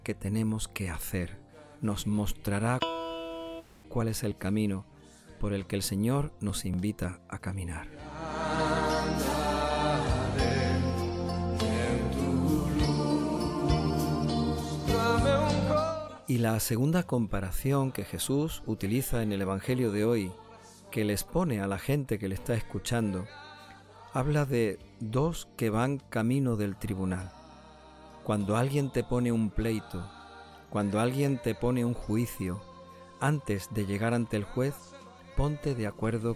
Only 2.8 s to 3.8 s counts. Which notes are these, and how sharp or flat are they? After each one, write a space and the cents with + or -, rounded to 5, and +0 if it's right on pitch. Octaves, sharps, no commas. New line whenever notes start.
E4 +0 B4 +0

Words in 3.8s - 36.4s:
cuál es el camino por el que el Señor nos invita a caminar. Y la segunda comparación que Jesús utiliza en el Evangelio de hoy, que les pone a la gente que le está escuchando, habla de dos que van camino del tribunal. Cuando alguien te pone un pleito, cuando alguien te pone un juicio, antes de llegar ante el juez, ponte de acuerdo